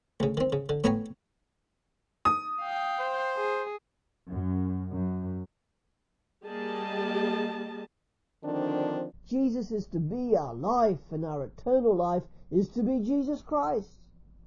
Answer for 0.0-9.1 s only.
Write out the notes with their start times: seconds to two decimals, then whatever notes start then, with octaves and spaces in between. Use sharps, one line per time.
0.20 D2 C#3
0.37 D#3 C4
0.52 C#3
0.69 D3
0.84 A2 B3 C#5 G5 G#5 A#5
2.25 D#6
2.62 F5 G5
2.99 C5
3.37 G#4
4.29 F#2
4.91 F#2
6.45 G3 A#3 G4 G#4 D#5 A5
8.44 D3 D#3 F3 C4 D4